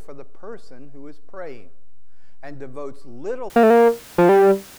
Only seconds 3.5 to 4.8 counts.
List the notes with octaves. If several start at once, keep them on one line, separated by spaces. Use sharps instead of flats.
A#3
A3
A#3
F3
G3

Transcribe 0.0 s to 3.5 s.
for the person who is praying and devotes little